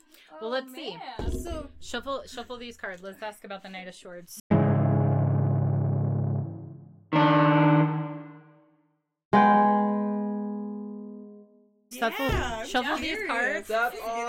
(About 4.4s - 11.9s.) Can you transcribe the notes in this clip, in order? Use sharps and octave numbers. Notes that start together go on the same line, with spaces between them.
G#2 C#3 E3 G#3
D#3 D4
G#3 B3 G5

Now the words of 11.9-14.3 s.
yeah, Shuffle, I'm shuffle these cards, That's This is